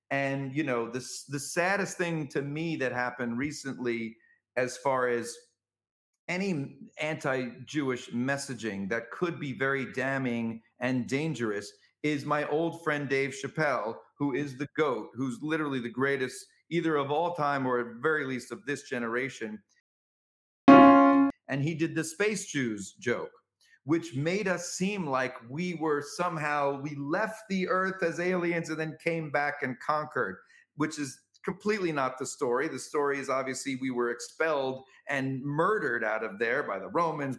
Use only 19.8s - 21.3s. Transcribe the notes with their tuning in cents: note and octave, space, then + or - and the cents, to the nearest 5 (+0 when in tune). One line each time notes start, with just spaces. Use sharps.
C#4 +0 F4 +0